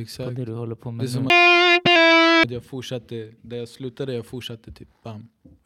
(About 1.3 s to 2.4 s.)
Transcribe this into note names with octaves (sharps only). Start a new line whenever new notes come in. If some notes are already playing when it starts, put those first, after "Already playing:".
Already playing: F4
F4
E4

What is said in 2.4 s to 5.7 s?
att jag fortsatte, där jag slutade, jag fortsatte typ bam.